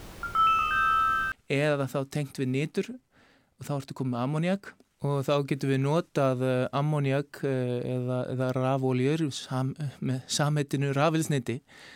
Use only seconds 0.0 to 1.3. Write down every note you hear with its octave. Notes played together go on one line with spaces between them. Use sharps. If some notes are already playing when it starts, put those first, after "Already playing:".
F6
E6
E7
D#6
G6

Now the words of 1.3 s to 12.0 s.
eða þá tengt við nýtur og þá ertu komið ammoniak og þá getur við notað eh, ammoniak eh, eða, eða rafólýr sam, með samheitinu rafeldsneiti